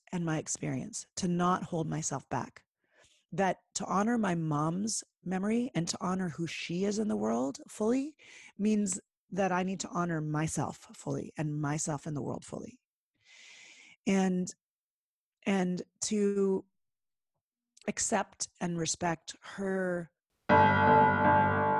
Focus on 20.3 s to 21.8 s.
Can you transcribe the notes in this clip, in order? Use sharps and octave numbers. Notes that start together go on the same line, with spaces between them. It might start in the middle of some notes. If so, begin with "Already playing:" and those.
G1
G1
G1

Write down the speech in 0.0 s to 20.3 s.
and my experience, to not hold myself back. That to honor my mom's memory and to honor who she is in the world fully means that I need to honor myself fully and myself in the world fully. And and to accept and respect her